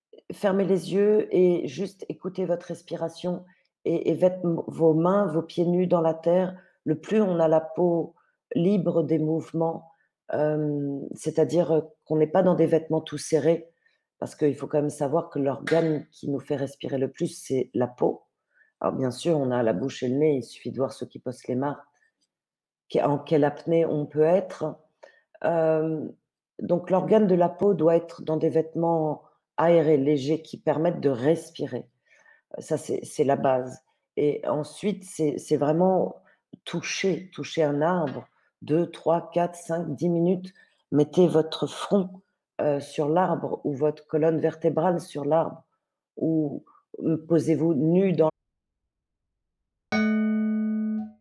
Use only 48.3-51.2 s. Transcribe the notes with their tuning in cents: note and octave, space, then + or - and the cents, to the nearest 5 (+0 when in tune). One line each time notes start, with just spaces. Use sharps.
A3 -25 D#5 -25 F#5 +10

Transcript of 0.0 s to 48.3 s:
Fermez les yeux et juste écoutez votre respiration et, et vos mains, vos pieds nus dans la terre. Le plus on a la peau libre des mouvements, c'est-à-dire qu'on n'est pas dans des vêtements tout serrés, parce qu'il faut quand même savoir que l'organe qui nous fait respirer le plus, c'est la peau. Alors bien sûr, on a la bouche et le nez, il suffit de voir ceux qui posent les mains, en quelle apnée on peut être. Euh, donc l'organe de la peau doit être dans des vêtements aérés, légers, qui permettent de respirer. Ça, c'est la base. Et ensuite, c'est vraiment toucher, toucher un arbre, 2, 3, 4, 5, 10 minutes. Mettez votre front euh, sur l'arbre ou votre colonne vertébrale sur l'arbre ou posez-vous nu dans